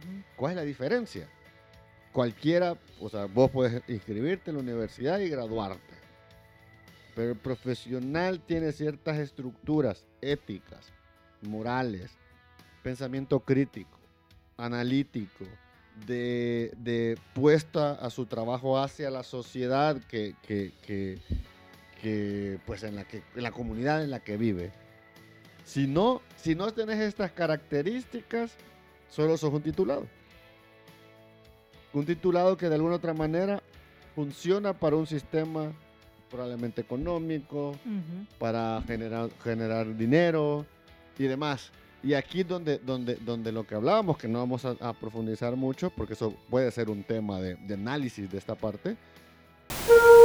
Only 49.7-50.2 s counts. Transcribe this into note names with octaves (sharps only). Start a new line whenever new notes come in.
A#4